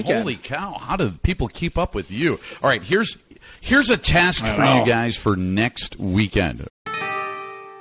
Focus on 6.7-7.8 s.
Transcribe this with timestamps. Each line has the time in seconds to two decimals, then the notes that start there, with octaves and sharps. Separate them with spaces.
6.86 A4
6.94 D#5
7.01 G4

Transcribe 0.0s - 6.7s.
Holy cow! How do people keep up with you? All right, here's here's a task for know. you guys for next weekend.